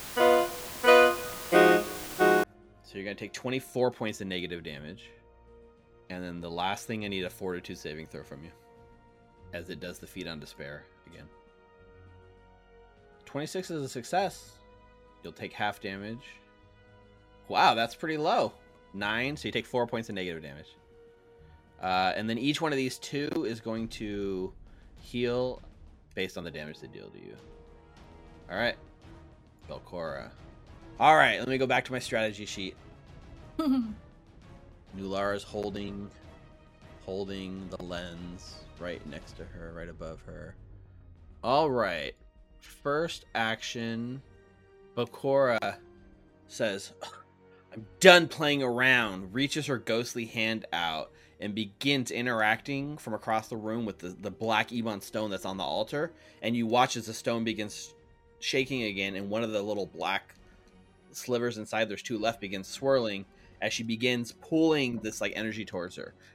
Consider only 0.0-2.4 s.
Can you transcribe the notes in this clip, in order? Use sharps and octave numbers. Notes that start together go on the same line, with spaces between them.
B3 F4 B4 D#5
B3 F4 B4 D#5
F3 G#3 D#4 F#4
F3 G#3 D#4 F#4